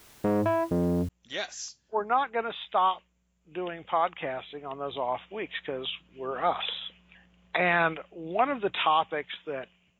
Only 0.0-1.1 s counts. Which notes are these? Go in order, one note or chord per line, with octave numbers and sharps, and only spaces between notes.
G#2
E4
F2